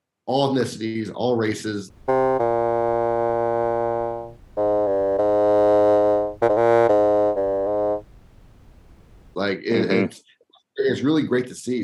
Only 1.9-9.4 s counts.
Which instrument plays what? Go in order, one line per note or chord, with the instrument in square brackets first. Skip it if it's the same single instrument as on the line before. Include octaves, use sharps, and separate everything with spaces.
[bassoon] C3
A#2
G#2
G2
G#2
A#2
G#2
A#2
G#2
G2
G#2